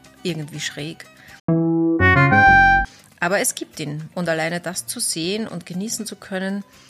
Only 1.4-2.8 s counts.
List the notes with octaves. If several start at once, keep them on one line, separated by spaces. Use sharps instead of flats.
E3
F#2 F#4
C#3 F4
G#2 G5
F#1